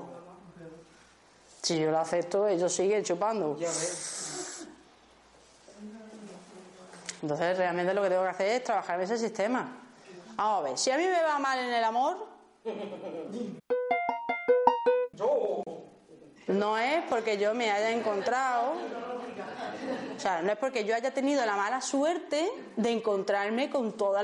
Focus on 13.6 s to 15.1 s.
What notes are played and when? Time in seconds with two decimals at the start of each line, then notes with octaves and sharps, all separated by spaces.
13.70 B4
13.91 F5
14.09 A#5
14.29 F5
14.48 B4
14.67 A#5
14.86 B4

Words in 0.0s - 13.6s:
Si yo lo acepto, ellos siguen chupando. Entonces, realmente lo que tengo que hacer es trabajar en ese sistema. Vamos a ver, si a mí me va mal en el amor,